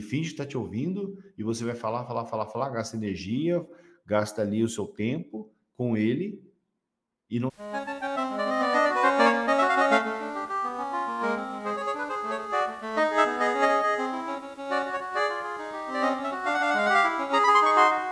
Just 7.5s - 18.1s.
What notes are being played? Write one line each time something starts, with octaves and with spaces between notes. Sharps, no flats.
G#3
C#4 G#5
C#4 A5
C#4 G5
C4 E5
G#3
D5
C4 D#5
B3 D5
D4 D#5
D5
F#4
B4
C#4 C5
A#3 D5
C#5
C#4
C#4 D#5
E5
F#4
F5
C#4 D#5
A3 F5
A3
D4
G4
G4
B3
C#4
F4
A#3
G#3 A#4
C4
G#3
G#4 C5
C#5
G#4
C#5
D4 B4
G#4 C5
A3
C#5
G#4
F#4 D5
A3
A3
D#4 D#5
G#4
E5
B3
G#4 D#5
C#4
D#5
G#4
G#4
C4
E4
C#4
C#4
C#4
F#4 D5
F#4
C#5
F#4
G#4 D5
F4
G#4
D#4
G4
C4
D5
C#4 D#5
C#4
E5
F#4
D4 F5
F#5
D4 F5
F#5
G#3 F5
F#5
G4
F5
E4
C#4
G#4 A#5
B5
G#4
C6
D#4 C#6
F#4 C6
F#4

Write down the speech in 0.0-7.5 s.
finge estar tá te ouvindo e você vai falar, falar, falar, falar, gasta energia, gasta ali o seu tempo com ele e não